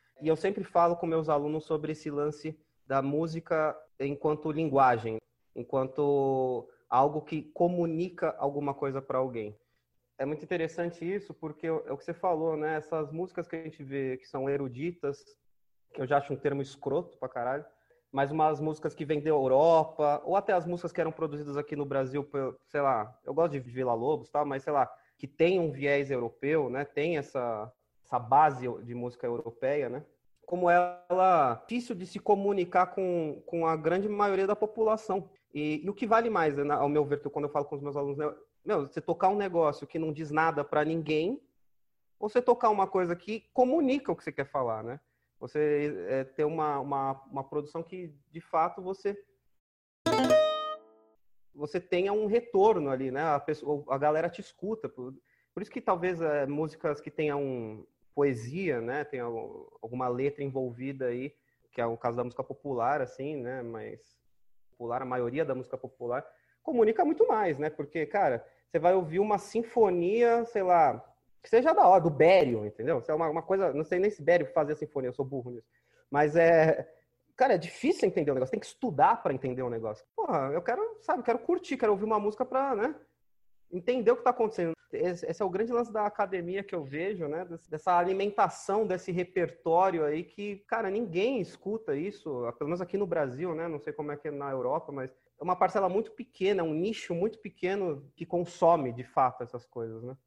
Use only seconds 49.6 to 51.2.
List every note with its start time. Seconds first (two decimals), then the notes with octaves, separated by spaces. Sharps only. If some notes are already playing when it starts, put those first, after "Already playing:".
50.06 E4
50.12 A4
50.18 C4
50.24 E4
50.30 D#5